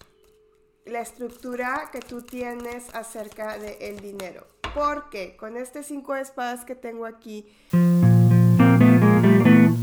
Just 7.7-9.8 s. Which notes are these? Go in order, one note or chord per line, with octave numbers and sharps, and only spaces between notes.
F3
A#2
F3
A#2 A#3 C4
A3 B3
F3
G#3 A#3
A#2
G3 A3
A#3
E3 A3 B3